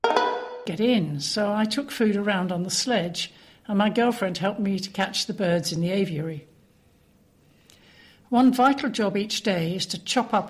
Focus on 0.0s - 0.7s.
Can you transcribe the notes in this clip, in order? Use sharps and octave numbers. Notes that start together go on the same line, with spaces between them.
A#4
D#4
B4